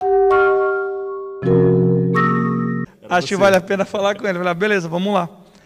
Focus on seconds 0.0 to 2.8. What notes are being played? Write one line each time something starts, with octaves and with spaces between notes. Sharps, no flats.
G4 F#5
D#5 C#6 F6
C3 F3 C4 C#4 F#4 A#4
A#3 G#4 C#6 D#6 E6 A#6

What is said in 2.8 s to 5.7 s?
Era Acho você. que vale a pena falar com ele. Falei, ah, beleza, vamos lá.